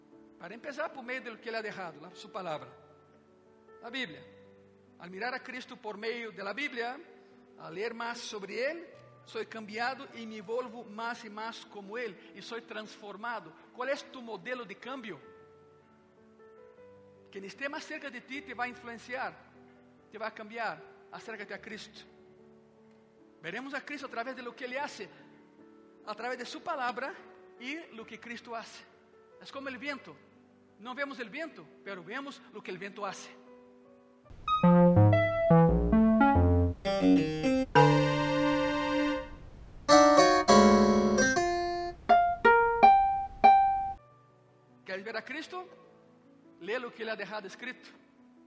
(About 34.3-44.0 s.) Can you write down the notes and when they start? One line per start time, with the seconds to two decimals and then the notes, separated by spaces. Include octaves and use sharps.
34.48 D#6
34.63 F3
34.96 G#2
35.13 E5
35.50 E3
35.68 A#1
35.92 A3
36.20 C#4
36.35 F2
36.85 G3
37.01 F#2
37.16 D#3
37.44 C4
37.75 D3 D4 B4 C5 G#5 A#5
39.89 D4 D#4 E5 F#5
40.17 D#4 F4 F#4 C#5
40.48 D2 G#3 C#4 E4 F5
41.18 C4 C5
41.36 F4
42.09 F5
42.45 A#4
42.83 G5
43.44 G5